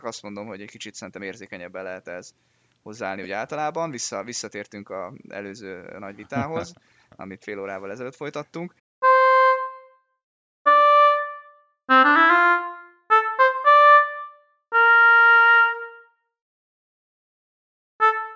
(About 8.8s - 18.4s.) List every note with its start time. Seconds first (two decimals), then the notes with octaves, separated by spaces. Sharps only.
9.03 C5
10.66 D5
11.90 C4
12.04 D4
12.16 E4
12.30 F4
13.11 A4
13.39 C5
13.66 D5
14.74 A#4
18.01 A4